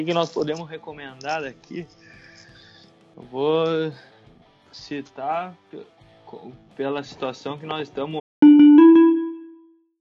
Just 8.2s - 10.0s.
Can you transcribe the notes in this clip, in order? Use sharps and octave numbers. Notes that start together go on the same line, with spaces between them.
D4
D4
E4
E4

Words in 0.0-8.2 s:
que nós podemos recomendar daqui? Eu vou citar pela situação que nós estamos